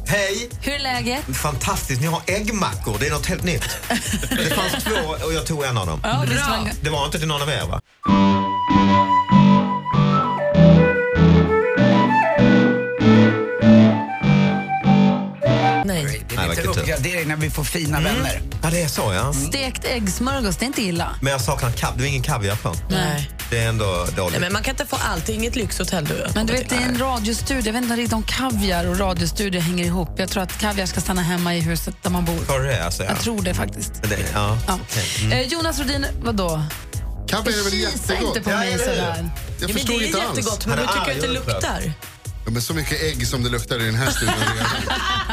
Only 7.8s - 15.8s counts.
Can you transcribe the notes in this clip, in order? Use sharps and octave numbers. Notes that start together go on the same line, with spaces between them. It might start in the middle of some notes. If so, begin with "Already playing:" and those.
D6
G2 G3 D4 B5
G2 G3 D4
G2 D3 G3
G2 D3 G3 D6
E6
B5
D5
E2 E3 G3 D5
B4
B4
E2 E3 G3 A4
A4
A4
B4
B2 G3 B3 D4 D5
B5
A5
E5
D5
B2 G3 B3 D4 B4
A2 A3 D4 A4
B4
A4
B4
A2 A3 D4 D5
E5
A5
G5
G2 D3 G3
G2 D3 G3
D5
B2 B3 D4 E5
E5
G5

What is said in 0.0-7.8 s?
Hej! Hur är läget? Fantastiskt, ni har äggmackor. Det är något helt nytt. Det fanns två och jag tog en av dem. Ja, han- Det var inte till någon av er va?